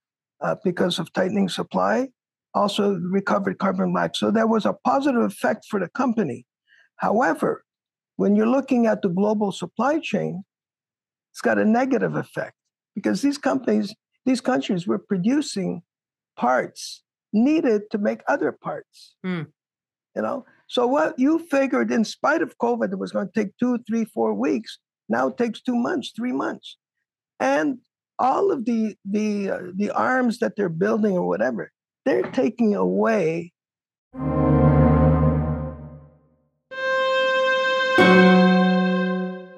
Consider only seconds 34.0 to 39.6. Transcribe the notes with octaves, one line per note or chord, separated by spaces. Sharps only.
D#2 D3 D#3 B3 C4
C5
F#3 F#4